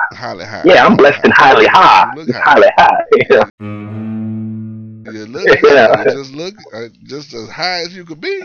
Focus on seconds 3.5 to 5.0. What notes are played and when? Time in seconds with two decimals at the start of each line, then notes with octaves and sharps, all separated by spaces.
3.60 G#2
3.90 A2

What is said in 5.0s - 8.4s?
You look, Yeah. just look uh, just as high as you could be.